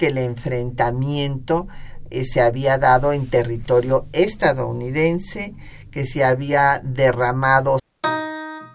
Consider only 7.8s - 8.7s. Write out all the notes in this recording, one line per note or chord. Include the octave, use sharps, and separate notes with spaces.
D#4